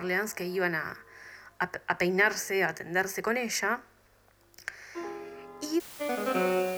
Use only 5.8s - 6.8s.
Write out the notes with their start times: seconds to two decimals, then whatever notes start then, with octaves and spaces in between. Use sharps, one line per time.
6.00 D4
6.09 B3
6.17 G#3
6.26 C4
6.34 F#3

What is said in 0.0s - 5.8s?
Orleans que iban a, a peinarse, a atenderse con ella. Y